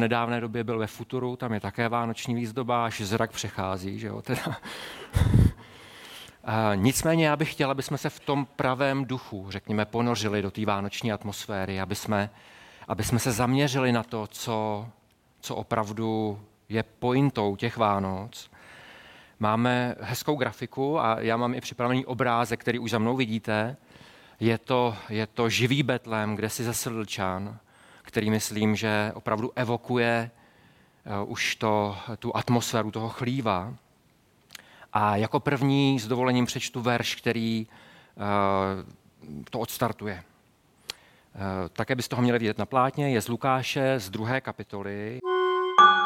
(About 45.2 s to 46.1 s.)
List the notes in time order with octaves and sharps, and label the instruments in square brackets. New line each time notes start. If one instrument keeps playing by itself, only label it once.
[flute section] F#4 C6
[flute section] G#5 F6 F#6 [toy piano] D6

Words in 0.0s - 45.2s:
nedávné době byl ve Futuru, tam je také vánoční výzdoba, až zrak přechází, že jo, teda. Nicméně já bych chtěl, aby jsme se v tom pravém duchu, řekněme, ponořili do té vánoční atmosféry, aby jsme, aby jsme se zaměřili na to, co, co opravdu je pointou těch Vánoc. Máme hezkou grafiku a já mám i připravený obrázek, který už za mnou vidíte. Je to, je to živý Betlém, kde si zasedl čan, který myslím, že opravdu evokuje uh, už to, tu atmosféru toho chlíva. A jako první s dovolením přečtu verš, který uh, to odstartuje. Uh, také byste toho měli vidět na plátně, je z Lukáše z druhé kapitoly,